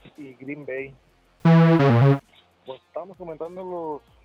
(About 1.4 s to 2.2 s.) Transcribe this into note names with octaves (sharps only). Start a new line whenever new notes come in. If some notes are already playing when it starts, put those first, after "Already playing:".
E3
C#3
A#2
C#3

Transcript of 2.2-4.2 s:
pues estamos comentando los